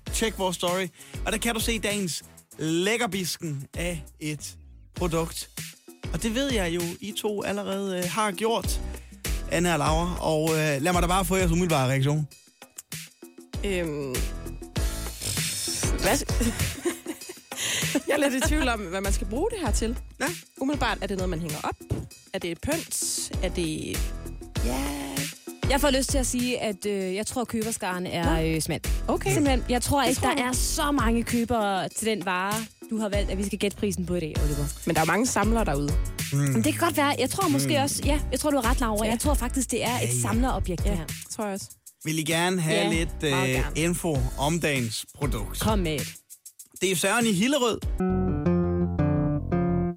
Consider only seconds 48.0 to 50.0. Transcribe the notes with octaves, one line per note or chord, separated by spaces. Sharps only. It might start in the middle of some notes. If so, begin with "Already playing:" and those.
Already playing: F#3
F1
D3
F2 F3
F2
F2
F2 D3
F1
F1
C#3 F3
F1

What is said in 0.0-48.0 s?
Tjek vores story. Og der kan du se dagens lækkerbisken af et produkt. Og det ved jeg jo, I to allerede øh, har gjort, Anna og Laura. Og øh, lad mig da bare få jeres umiddelbare reaktion. Øhm, hvad? jeg er lidt i tvivl om, hvad man skal bruge det her til. Ja. Umiddelbart, er det noget, man hænger op? Er det et pynt? Er det... Ja... Jeg får lyst til at sige, at øh, jeg tror, at køberskaren er øh, smal. Okay. Simpelthen, jeg tror ikke, tror der er så mange købere til den vare, du har valgt, at vi skal gætte prisen på i dag, Oliver. Men der er mange samlere derude. Men det kan godt være. Jeg tror måske også, ja, jeg tror, du har ret, Laura. Ja. Jeg tror faktisk, det er et ja. samlerobjekt, det her. tror jeg også. Vil I gerne have Ja, lidt øh, gerne. info om dagens produkt? Kom med et. Det er Søren i Hillerød,